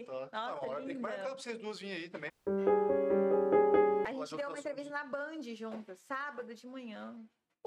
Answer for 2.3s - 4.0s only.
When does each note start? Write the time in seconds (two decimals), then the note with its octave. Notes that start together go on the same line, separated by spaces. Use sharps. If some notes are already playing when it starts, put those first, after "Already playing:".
2.47 G3
2.67 G#4
2.89 C#4
3.10 G3
3.31 G#4
3.52 G#4
3.74 G#4